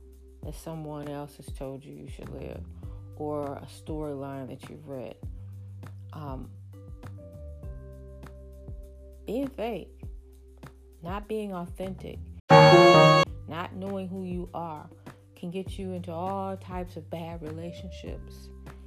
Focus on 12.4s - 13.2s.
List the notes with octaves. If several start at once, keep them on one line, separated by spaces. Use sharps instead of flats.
D#2 D#3 C#5
F3 F4
D#3 D#4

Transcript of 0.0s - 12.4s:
that someone else has told you you should live? Or a storyline that you've read? Um, being fake, not being authentic,